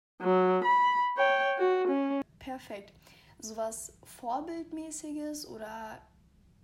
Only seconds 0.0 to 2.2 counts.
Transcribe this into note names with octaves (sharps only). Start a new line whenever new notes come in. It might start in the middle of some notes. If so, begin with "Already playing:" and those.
F#3
B5
C#5 G5
F#4
C#4